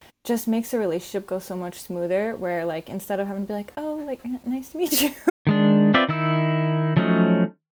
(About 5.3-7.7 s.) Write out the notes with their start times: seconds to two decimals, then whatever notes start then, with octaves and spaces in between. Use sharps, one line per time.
5.47 D#3 G#3 D4
5.94 C4 F4 B4 D5 E5
6.09 D#3 D#4 E4 E6
6.97 F3 F#3 A3 C#4 D#4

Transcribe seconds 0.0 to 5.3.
just makes the relationship go so much smoother where like instead of having to be like oh like nice to meet you